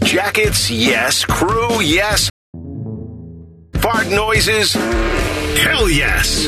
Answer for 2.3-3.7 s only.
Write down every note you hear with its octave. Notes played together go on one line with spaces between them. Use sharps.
E2
C#3
A2
A2
E2